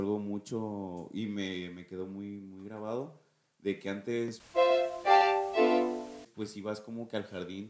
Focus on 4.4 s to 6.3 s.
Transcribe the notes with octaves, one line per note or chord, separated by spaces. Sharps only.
F4 C5 E5
G4 D5 F5 A5
B3 D4 F4 A4 E5